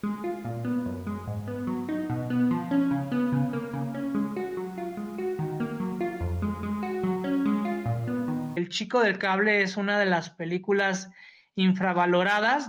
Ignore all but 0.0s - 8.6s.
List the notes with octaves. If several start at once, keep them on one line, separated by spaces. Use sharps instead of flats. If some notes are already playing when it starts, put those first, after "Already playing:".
G#3
F4
A#2
B3
F#2
G#3
G#2
B3
F#3
D#4
B2
B3
F3
C#4
C#3
B3
C#3
A#3
C#3
C#4
G#3
F#4
F#3
F4
G#3
F#4
D#3
A#3
F#3
F4
F2
G#3
G#3
F#4
F#3
C#4
G#3
F4
A#2
B3
D#3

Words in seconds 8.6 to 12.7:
El Chico del Cable es una de las películas infravaloradas